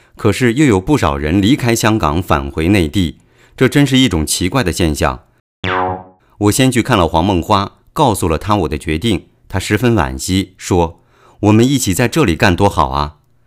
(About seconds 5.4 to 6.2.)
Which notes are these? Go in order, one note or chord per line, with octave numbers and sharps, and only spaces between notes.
F#2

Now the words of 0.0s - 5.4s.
可是又有不少人离开香港返回内地，这真是一种奇怪的现象。